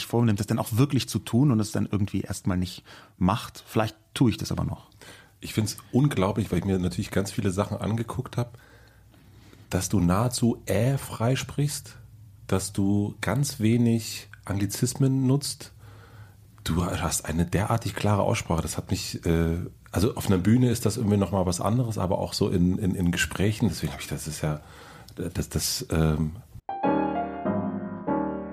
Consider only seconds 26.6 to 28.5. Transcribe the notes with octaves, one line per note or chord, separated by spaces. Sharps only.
G5
D#2 D#3 G3 A#3 C#4 G#5
F5
G#1 G2 F3 C4 D#5
D#2 D#3 G3 C#4